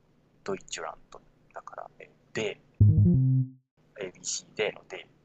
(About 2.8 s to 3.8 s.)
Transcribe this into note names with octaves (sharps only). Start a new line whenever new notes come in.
G#2
D#3
G#2
F3
C3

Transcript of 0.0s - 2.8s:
Deutschland だから、えー、D、